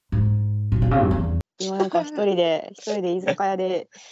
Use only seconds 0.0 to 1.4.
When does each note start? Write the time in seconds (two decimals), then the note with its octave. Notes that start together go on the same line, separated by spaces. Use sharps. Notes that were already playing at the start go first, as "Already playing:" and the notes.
0.12 G#2
0.72 B2
0.82 B2
0.91 C#3
1.02 F#2
1.11 E2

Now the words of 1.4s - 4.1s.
今なんか一人で 一人で居酒屋で